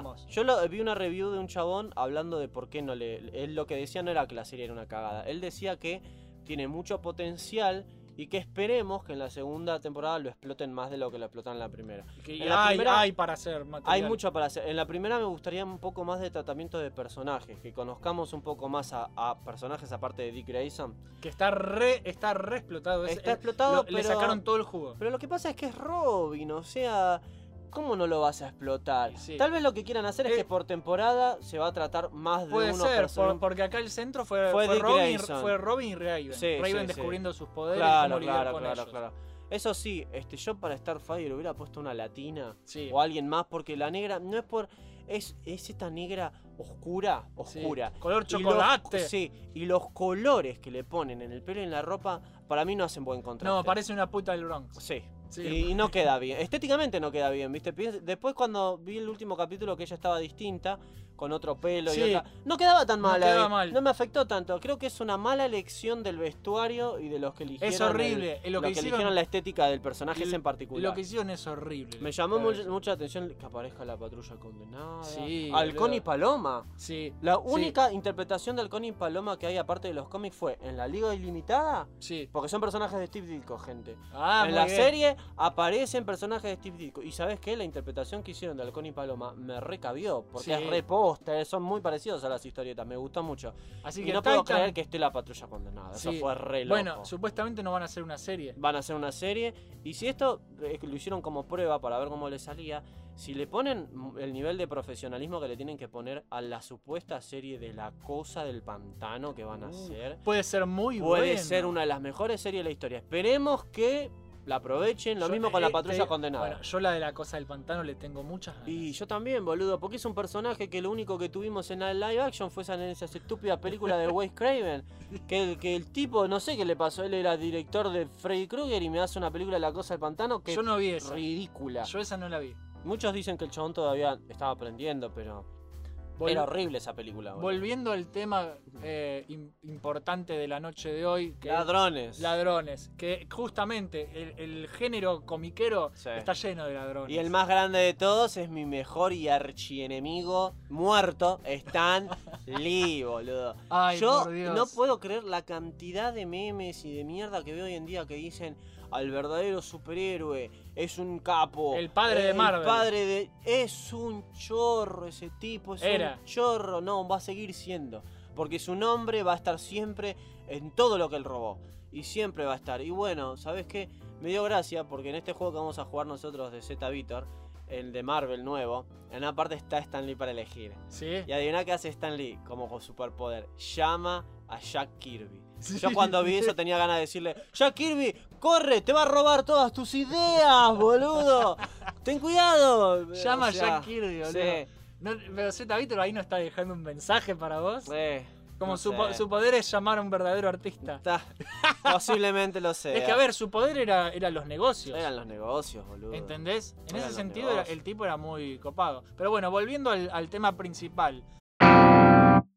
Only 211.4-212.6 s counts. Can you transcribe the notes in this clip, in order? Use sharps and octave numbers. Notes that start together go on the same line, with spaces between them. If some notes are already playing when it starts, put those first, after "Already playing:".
B1 F2 F3 G3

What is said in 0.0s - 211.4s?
extremos. Yo lo- vi una review de un chabón hablando de por qué no le. Él lo que decía no era que la serie era una cagada. Él decía que tiene mucho potencial y que esperemos que en la segunda temporada lo exploten más de lo que lo explotan en la primera. Que En la hay, primera- hay para hacer material. Hay mucho para hacer. En la primera me gustaría un poco más de tratamiento de personajes, que conozcamos un poco más a, a personajes aparte de Dick Grayson. Que está re, está re explotado. es- Está es- explotado, lo- Le pero- sacaron todo el jugo. Pero lo que pasa es que es Robin, o sea, ¿cómo no lo vas a explotar? Sí. Tal vez lo que quieran hacer es Eh, que por temporada se va a tratar más de Puede uno ser, por- porque acá el centro fue, Fue Robin, fue Robin y Raven. Sí, Raven sí, descubriendo sus poderes Claro, cómo claro, con claro, ellos. claro. Eso sí, este, yo para Starfire hubiera puesto una latina Sí. o alguien más, porque la negra no es por. Es, es esta negra oscura, oscura. Color Y los- chocolate. sí, y los colores que le ponen en el pelo y en la ropa, para mí no hacen buen contraste. No, parece una puta del Bronx. Sí. Sí. Y, y no queda bien. Estéticamente no queda bien, ¿viste? Después cuando vi el último capítulo que ella estaba distinta, con otro pelo Sí. y otra... No quedaba tan No mal. quedaba ahí. mal. No me afectó tanto. Creo que es una mala elección del vestuario y de los que eligieron... Es horrible. el- Lo que hicieron- eligieron la estética del personaje en particular. Lo que hicieron es horrible. Me llamó mucho, mucha atención que aparezca la patrulla condenada. Sí, Halcón y Paloma. Sí. La sí, única interpretación de Halcón y Paloma que hay aparte de los cómics fue en la Liga Ilimitada. Sí. Porque son personajes de Steve Ditko, gente. Ah, en la bien. serie aparecen personajes de Steve Ditko. Y sabes qué? La interpretación que hicieron de Halcón y Paloma me recabió. Porque Sí. es reposta, eh, son muy parecidos a las historietas. Me gustó mucho. Así y que no puedo creer que esté la patrulla condenada. Eso fue re loco. Bueno, supuestamente no van a hacer una serie. Van a hacer una serie. Y si esto eh, lo hicieron como prueba para ver cómo le salía. Si le ponen el nivel de profesionalismo que le tienen que poner a la supuesta serie de la cosa del pantano que van a hacer. Puede ser muy Puede bueno. ser una de las mejores series de la historia. Esperemos que la aprovechen. Lo Yo, mismo con la patrulla condenada. Bueno, yo la de la cosa del pantano le tengo muchas ganas. y yo también, boludo, porque es un personaje que lo único que tuvimos en la live action fue esa, esa estúpida película de Wes Craven. Que, que el tipo, no sé qué le pasó, él era director de Freddy Krueger y me hace una película de la cosa del pantano que Yo no vi esa. ridícula. Yo esa no la vi. Muchos dicen que el chabón todavía estaba aprendiendo, pero Vol- era horrible esa película. boludo. Volviendo al tema eh, im- importante de la noche de hoy. Que Ladrones. Ladrones. Que justamente el, el género comiquero Sí. está lleno de ladrones. Y el más grande de todos es mi mejor y archienemigo muerto, Stan Lee, boludo. Ay, Yo por Dios. no puedo creer la cantidad de memes y de mierda que veo hoy en día que dicen al verdadero superhéroe es un capo. El padre de Marvel. El padre de. Es un chorro ese tipo, es Era. un chorro. No, va a seguir siendo. Porque su nombre va a estar siempre en todo lo que él robó. Y siempre va a estar. Y bueno, ¿sabes qué? Me dio gracia porque en este juego que vamos a jugar nosotros de Z Vitor, el de Marvel nuevo, en una parte está Stan Lee para elegir. ¿Sí? Y adivina qué hace Stan Lee como con superpoder. Llama a Jack Kirby. Sí. Yo cuando vi eso tenía ganas de decirle, Jack Kirby, corre, te va a robar todas tus ideas, boludo. Ten cuidado. Llama O a Jack Kirby, boludo. Sí. No, pero Z Víctor ahí no está dejando un mensaje para vos. Eh, Como no su, sé. po- su poder es llamar a un verdadero artista. Está- posiblemente lo sea. Es que a ver, su poder era, era los negocios. Eran los negocios, boludo. ¿Entendés? En Eran ese sentido era- el tipo era muy copado. Pero bueno, volviendo al, al tema principal.